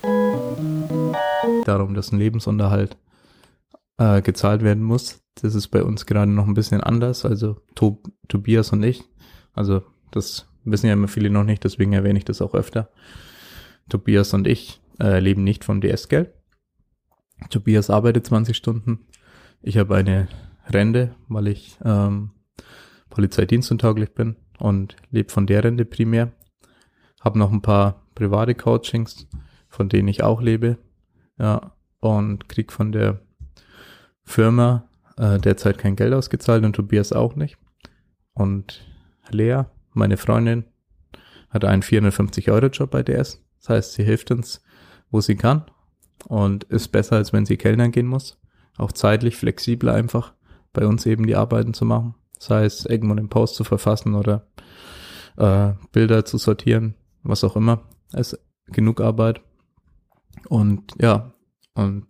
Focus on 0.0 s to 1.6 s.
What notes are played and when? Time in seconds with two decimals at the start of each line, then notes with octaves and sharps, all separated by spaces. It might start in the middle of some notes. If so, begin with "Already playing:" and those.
0.04 G#3 B4 G#5
0.33 B2 D4
0.58 D#3
0.90 D#3 B3
1.14 D5 F#5 G#5 A#5
1.43 A#3 A#4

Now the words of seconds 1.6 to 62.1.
darum, dass ein Lebensunterhalt äh, gezahlt werden muss. Das ist bei uns gerade noch ein bisschen anders. Also Tob Tobias und ich, also das wissen ja immer viele noch nicht, deswegen erwähne ich das auch öfter. Tobias und ich äh, leben nicht vom DS-Geld. Tobias arbeitet 20 Stunden. Ich habe eine Rente, weil ich ähm, Polizeidienstuntauglich bin und lebe von der Rente primär. Habe noch ein paar private Coachings, von denen ich auch lebe. Ja, und krieg von der Firma äh, derzeit kein Geld ausgezahlt und Tobias auch nicht. Und Lea, meine Freundin, hat einen 450-Euro-Job bei DS. Das heißt, sie hilft uns, wo sie kann und ist besser, als wenn sie Kellnern gehen muss. Auch zeitlich flexibler einfach bei uns eben die Arbeiten zu machen. Das heißt, irgendwo einen Post zu verfassen oder äh, Bilder zu sortieren, was auch immer. Es ist genug Arbeit. Und ja, und